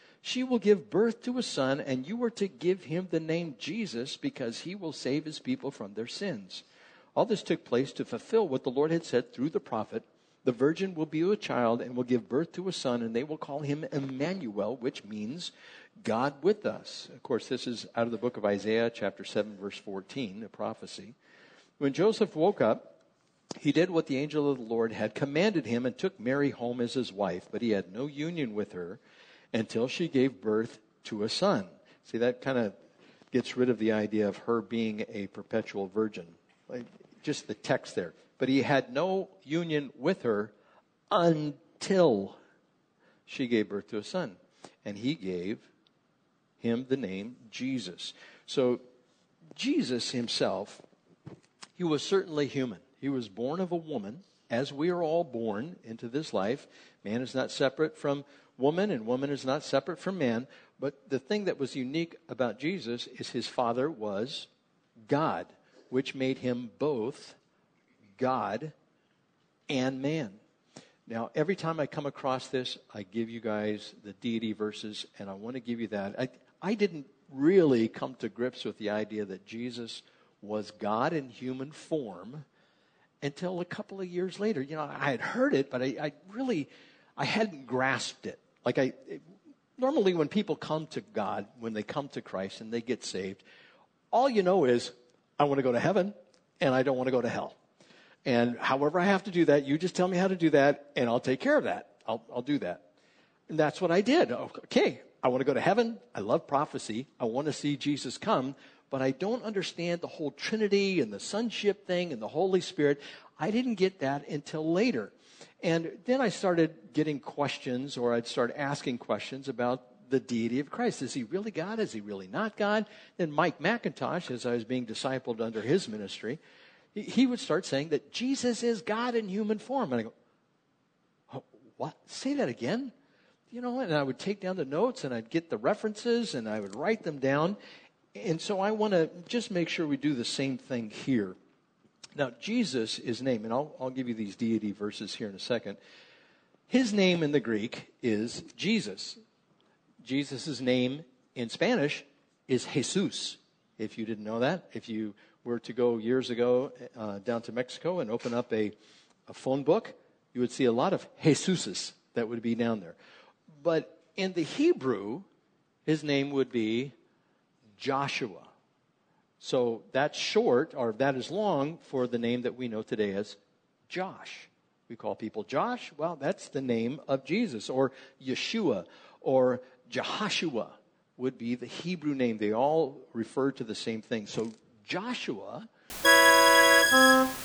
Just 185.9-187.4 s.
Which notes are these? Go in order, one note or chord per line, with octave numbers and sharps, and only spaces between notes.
E4 B4 C#5 G#6
C4